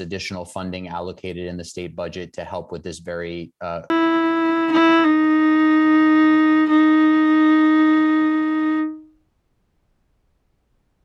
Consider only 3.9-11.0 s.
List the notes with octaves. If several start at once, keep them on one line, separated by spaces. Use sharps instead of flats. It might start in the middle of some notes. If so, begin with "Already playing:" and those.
Already playing: E4
E4
D#4
D#4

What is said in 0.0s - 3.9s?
additional funding allocated in the state budget to help with this very uh,